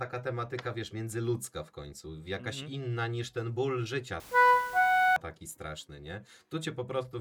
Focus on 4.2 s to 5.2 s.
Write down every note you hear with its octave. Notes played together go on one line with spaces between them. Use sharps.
B4
F#5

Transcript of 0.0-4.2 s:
taka tematyka, wiesz, międzyludzka w końcu, jakaś Mhm. inna niż ten ból życia